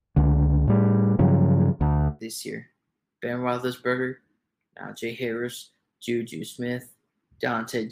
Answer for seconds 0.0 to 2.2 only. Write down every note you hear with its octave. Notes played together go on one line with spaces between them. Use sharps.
C#2 D3
A2 G3
G2 C#3 F3 F#3
D2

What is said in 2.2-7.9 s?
this year. Ben Roethlisberger, Najee Harris, Juju Smith, Diontae